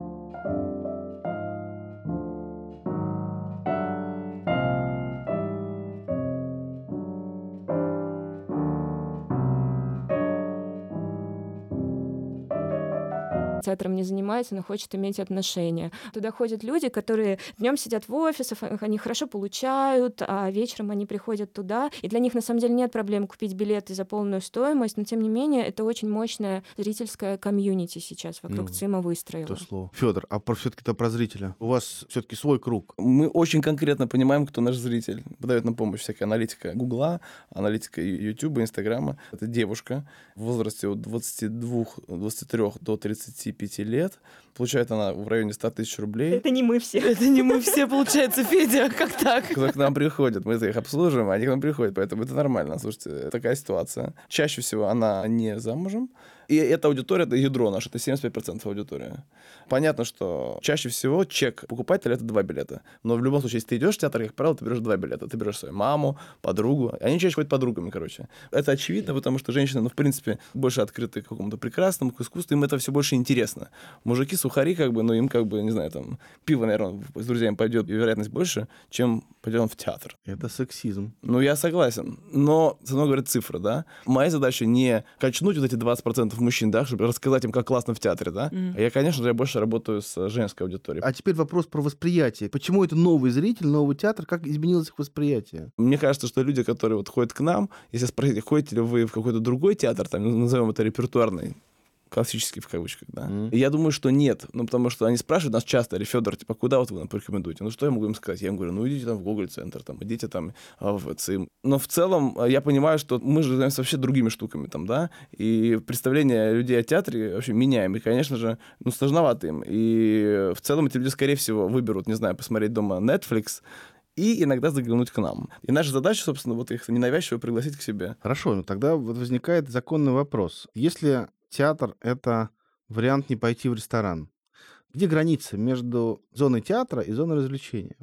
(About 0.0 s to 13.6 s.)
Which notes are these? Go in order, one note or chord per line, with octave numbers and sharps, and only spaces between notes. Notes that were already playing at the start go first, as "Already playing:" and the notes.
Already playing: D2 D3 F3
F5
F2 D3 G3 D5 E5
D5 E5
G#2 F3 D#5 F5
D2 D3 F3
G#2 D#3 F#3
G2 D3 F#3 E5 F#5
C2 A#2 F3 D#5 F5
G#2 E3 G3 D5 E5
F2 C3 F3 C#5 D#5
G2 D3 F#3
G2 E3 G3 C5 D5
D#2 D3 F#3
C2 B2 F#3
G2 D3 F#3 C#5 D#5
G#2 E3 G3
F2 C3 E3 G3
F#2 D#3 G3 D5 E5
C#5 D#5
D5 E5
E5 F#5
E2 B2 F#3 D#5 F5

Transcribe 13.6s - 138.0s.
театром не занимается, но хочет иметь отношения. Туда ходят люди, которые днем сидят в офисах, они хорошо получают, а вечером они приходят туда, и для них на самом деле нет проблем купить билеты за полную стоимость, но тем не менее это очень мощная зрительская комьюнити сейчас вокруг Ну, ЦИМа выстроила. То слово. Федор, а про все-таки-то про зрителя. У вас все-таки свой круг. Мы очень конкретно понимаем, кто наш зритель. Подает нам помощь всякая аналитика Гугла, аналитика Ютуба, Инстаграма. Это девушка в возрасте от 22, 23 до 35 лет. Получает она в районе 100 тысяч рублей. Это не мы все. Это не мы все, получается, Федя, как так? Кто к нам приходит, мы их обслуживаем, а они к нам приходят, поэтому это нормально. Слушайте, такая ситуация. Чаще всего она не замужем, и эта аудитория, это ядро наше, это 75% аудитория. Понятно, что чаще всего чек покупателя это два билета. Но в любом случае, если ты идешь в театр, как правило, ты берешь два билета. Ты берешь свою маму, подругу. Они чаще ходят подругами, короче. Это очевидно, потому что женщины, ну, в принципе, больше открыты к какому-то прекрасному, к искусству, им это все больше интересно. Мужики сухари, как бы, ну, им как бы, не знаю, там, пиво, наверное, с друзьями пойдет, и вероятность больше, чем пойдем в театр. Это сексизм. Ну, я согласен. Но, со мной говорят цифры, да. Моя задача не качнуть вот эти 20% мужчин, да, чтобы рассказать им, как классно в театре, да. Mm. Я, конечно же, я больше работаю с женской аудиторией. А теперь вопрос про восприятие. Почему это новый зритель, новый театр, как изменилось их восприятие? Мне кажется, что люди, которые вот ходят к нам, если спросить, ходите ли вы в какой-то другой театр, там, назовем это репертуарный, классический в кавычках, да. Mm-hmm. я думаю, что нет, ну, потому что они спрашивают нас часто, или Федор, типа, куда вот вы нам порекомендуете? Ну, что я могу им сказать? Я им говорю, ну, идите там в Google центр, там, идите там а, в ЦИМ. Но в целом а, я понимаю, что мы же занимаемся вообще другими штуками там, да, и представление людей о театре вообще меняем, и, конечно же, ну, сложновато им. И в целом эти люди, скорее всего, выберут, не знаю, посмотреть дома Netflix, и иногда заглянуть к нам. И наша задача, собственно, вот их ненавязчиво пригласить к себе. Хорошо, ну тогда вот возникает законный вопрос. Если театр— это вариант не пойти в ресторан. Где граница между зоной театра и зоной развлечения?